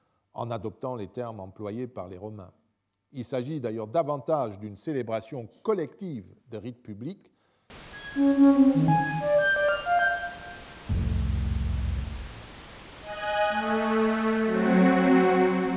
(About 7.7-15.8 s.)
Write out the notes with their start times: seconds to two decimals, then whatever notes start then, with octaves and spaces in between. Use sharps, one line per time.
7.93 G#6
8.16 C#4
8.37 C#4
8.55 C4
8.75 D#3
8.88 G#5
9.20 D5
9.38 G6
9.56 D5
9.69 F6
9.86 F5
9.99 G6
10.89 F#1 C2 F2 A2
13.01 D#5 G#5 F#6
13.50 A3
14.45 F#3 C4 F#4